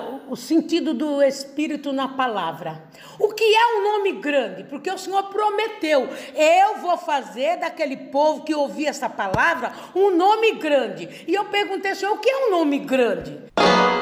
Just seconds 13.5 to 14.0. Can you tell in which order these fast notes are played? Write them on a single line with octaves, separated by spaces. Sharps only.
A#3 G#4 F#3 B3